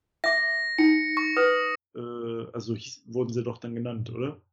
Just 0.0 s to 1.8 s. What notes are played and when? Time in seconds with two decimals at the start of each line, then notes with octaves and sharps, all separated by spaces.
0.24 E5 D6 A#6
0.78 D#4 C#7
1.17 C#6
1.37 B4 D#6